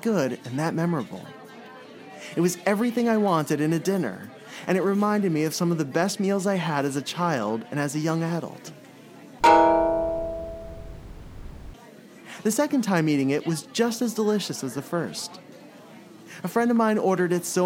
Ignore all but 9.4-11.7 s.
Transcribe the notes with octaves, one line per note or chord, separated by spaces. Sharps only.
E3 G#3 A#4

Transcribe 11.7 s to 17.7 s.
The second time eating it was just as delicious as the first. A friend of mine ordered it so